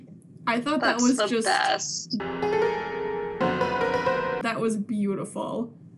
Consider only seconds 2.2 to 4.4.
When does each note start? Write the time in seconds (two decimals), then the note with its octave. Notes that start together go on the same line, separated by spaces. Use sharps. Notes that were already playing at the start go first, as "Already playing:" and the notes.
Already playing: F#1 F2 C3 E3 G#4
2.42 G#4
2.53 A4
2.62 A#4
3.41 F#1 F2 D3 F#3 B3 C5
3.61 B4
3.81 A#4
3.94 B4
4.06 C5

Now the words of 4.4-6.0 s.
that was beautiful.